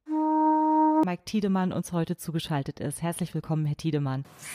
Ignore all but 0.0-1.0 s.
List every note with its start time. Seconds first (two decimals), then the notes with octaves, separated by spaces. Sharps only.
0.08 D#4